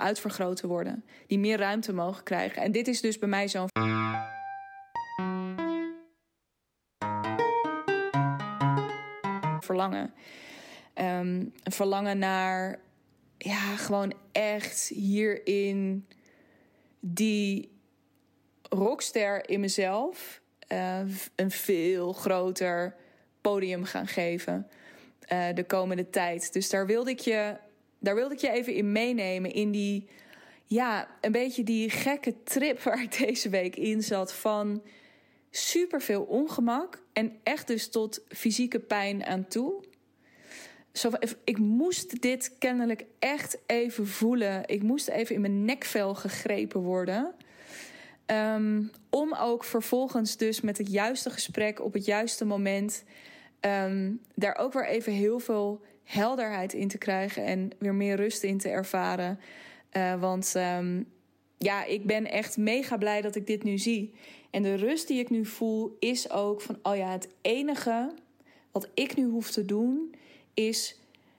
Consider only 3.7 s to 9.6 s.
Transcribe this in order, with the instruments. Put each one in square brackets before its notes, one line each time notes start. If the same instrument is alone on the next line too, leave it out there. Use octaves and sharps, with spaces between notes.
[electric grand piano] A2
G5
A#5
F#3
E4
[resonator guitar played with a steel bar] G#2
A2
A#4
D#4
G4
C#3
G#3
C#3
G#4
G#4
G3
D#3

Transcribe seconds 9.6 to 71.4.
verlangen. Um, een verlangen naar, ja, gewoon echt hierin die rockster in mezelf uh, een veel groter podium gaan geven uh, de komende tijd. Dus daar wilde ik je, daar wilde ik je even in meenemen in die ja, een beetje die gekke trip waar ik deze week in zat van superveel ongemak en echt dus tot fysieke pijn aan toe. Zo, ik moest dit kennelijk echt even voelen. Ik moest even in mijn nekvel gegrepen worden. Um, om ook vervolgens dus met het juiste gesprek op het juiste moment... Um, daar ook weer even heel veel helderheid in te krijgen... en weer meer rust in te ervaren... Uh, want um, ja, ik ben echt mega blij dat ik dit nu zie. En de rust die ik nu voel is ook van, oh ja, het enige wat ik nu hoef te doen is